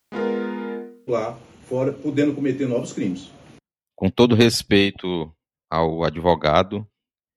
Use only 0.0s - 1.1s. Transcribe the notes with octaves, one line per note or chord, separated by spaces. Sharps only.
G#3 B3 F4 A#4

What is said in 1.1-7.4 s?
lá fora, podendo cometer novos crimes. Com todo respeito ao advogado